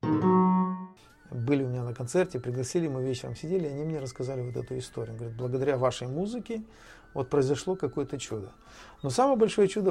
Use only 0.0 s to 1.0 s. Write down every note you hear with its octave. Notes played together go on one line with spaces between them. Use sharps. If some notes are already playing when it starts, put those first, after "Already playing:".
D#3
D3
F#3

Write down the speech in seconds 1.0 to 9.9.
были у меня на концерте, пригласили, мы вечером сидели, они мне рассказали вот эту историю. Говорят, благодаря вашей музыке вот произошло какое-то чудо. Но самое большое чудо